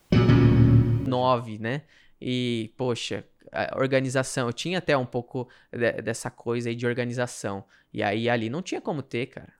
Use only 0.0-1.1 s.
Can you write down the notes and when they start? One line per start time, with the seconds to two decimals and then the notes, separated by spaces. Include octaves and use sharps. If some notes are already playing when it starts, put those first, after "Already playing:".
0.12 A#2 C#3 F#3
0.28 D1 D2 A#2 C#4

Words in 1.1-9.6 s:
nove, né? E, poxa, organização, eu tinha até um pouco de- dessa coisa aí de organização. E aí ali não tinha como ter, cara.